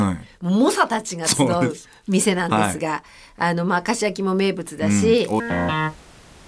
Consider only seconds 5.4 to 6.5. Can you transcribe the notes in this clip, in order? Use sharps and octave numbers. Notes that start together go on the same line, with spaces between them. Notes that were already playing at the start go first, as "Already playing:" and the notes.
Already playing: A#3
F2
D#3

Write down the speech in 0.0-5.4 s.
はい。猛者たちが集う店なんですが、あのまあ、かし焼きも名物だし、うん。